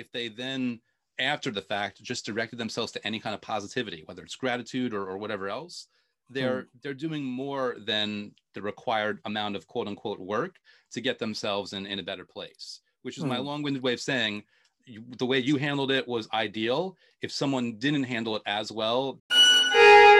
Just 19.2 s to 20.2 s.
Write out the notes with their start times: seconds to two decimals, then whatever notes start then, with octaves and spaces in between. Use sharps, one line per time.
19.32 F#6
19.73 G#4 A#4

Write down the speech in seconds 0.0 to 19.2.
if they then after the fact just directed themselves to any kind of positivity, whether it's gratitude or, or whatever else, they're hmm. they're doing more than the required amount of quote unquote work to get themselves in, in a better place which is hmm. my long-winded way of saying you, the way you handled it was ideal. If someone didn't handle it as well